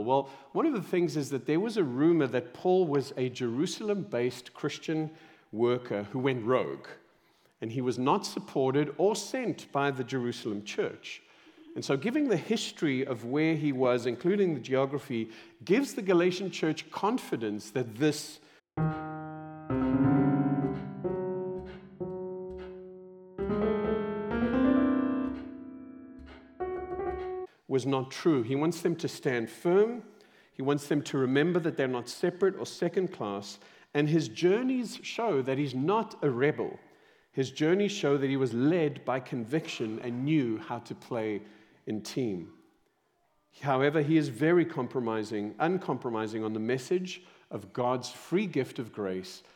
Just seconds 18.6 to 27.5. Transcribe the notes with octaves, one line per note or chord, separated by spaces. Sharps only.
D#3
C3
C3
C#3
D3
G3
G3
F#3
G3
F#3
G3
G#3
A3
A3
A#3
B3
C4
D4
E4
F#4
F#4
F#4
G4
F#4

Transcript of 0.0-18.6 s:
Well, one of the things is that there was a rumor that Paul was a Jerusalem based Christian worker who went rogue, and he was not supported or sent by the Jerusalem church. And so, giving the history of where he was, including the geography, gives the Galatian church confidence that this